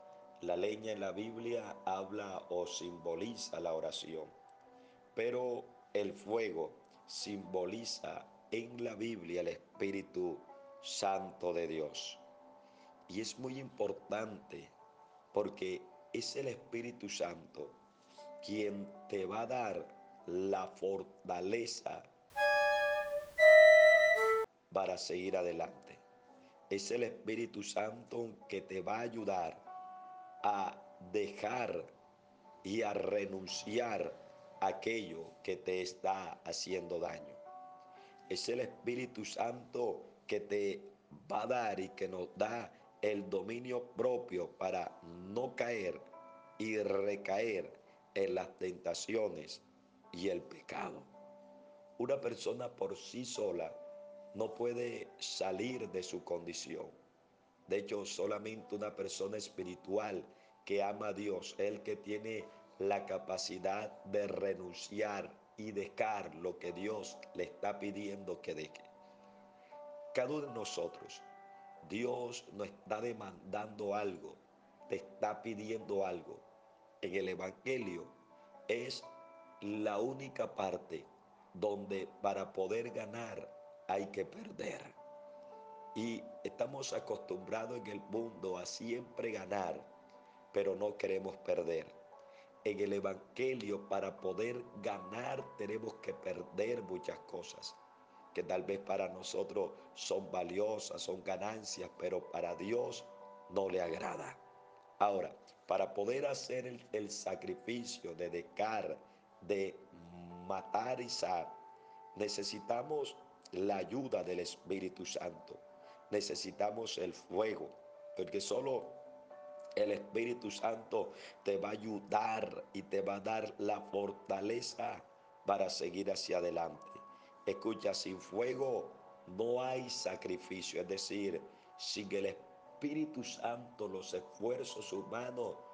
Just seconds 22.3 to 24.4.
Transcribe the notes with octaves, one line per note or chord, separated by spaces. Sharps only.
D5 G#5
D#5 E5 B6
A4